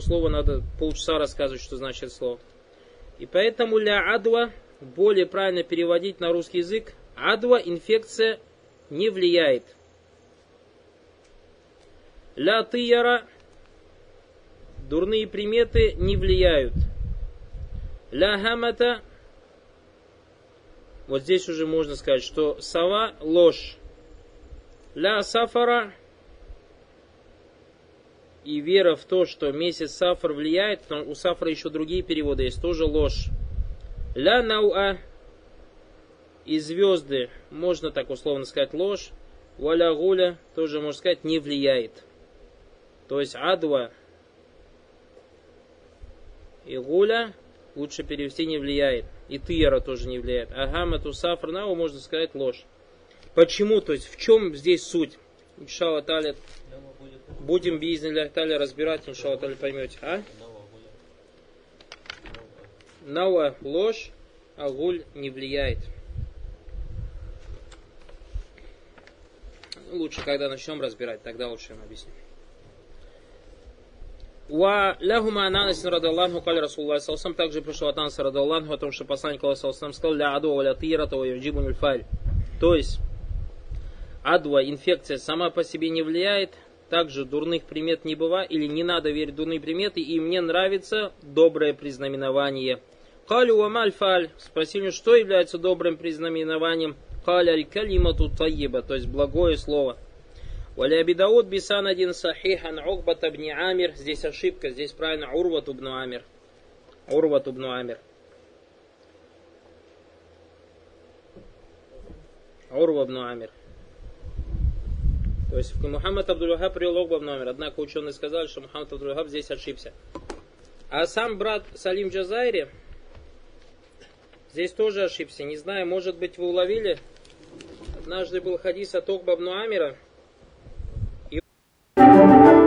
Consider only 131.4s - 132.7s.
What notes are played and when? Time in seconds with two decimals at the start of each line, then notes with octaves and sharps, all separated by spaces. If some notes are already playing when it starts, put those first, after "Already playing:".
131.97 C4 D4 G4
132.12 G3 D4 G4
132.22 A4
132.28 C4 D4 G4
132.43 D4 E4 A4